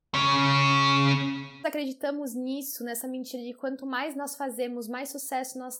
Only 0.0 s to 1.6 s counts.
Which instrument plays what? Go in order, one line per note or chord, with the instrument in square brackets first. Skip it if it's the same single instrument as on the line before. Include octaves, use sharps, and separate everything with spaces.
[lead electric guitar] C#3 C#4